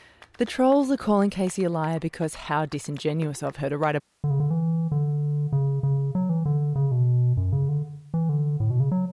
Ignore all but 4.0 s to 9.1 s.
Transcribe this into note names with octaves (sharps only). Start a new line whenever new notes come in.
D3
C#3
D3
E3
D3
C#3
C#3
F#3
E3
D3
C#3
B2
F#2
C#3
D3
E3
D3
A2
B2
C#3
F#3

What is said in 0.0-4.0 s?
The trolls are calling Casey a liar because how disingenuous of her to write a